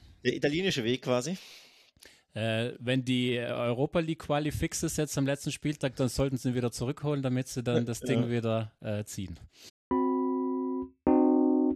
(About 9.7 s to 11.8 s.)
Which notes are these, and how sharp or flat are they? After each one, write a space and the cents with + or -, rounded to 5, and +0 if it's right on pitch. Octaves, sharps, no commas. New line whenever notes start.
C4 +0 F#4 -20 B5 +0
C4 -5 D#4 -40 F#4 -10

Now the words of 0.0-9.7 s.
Der italienische Weg quasi. Äh, wenn die Europa League Quali fix ist jetzt am letzten Spieltag, dann sollten sie ihn wieder zurückholen, damit sie dann das Ding ja. wieder äh, ziehen.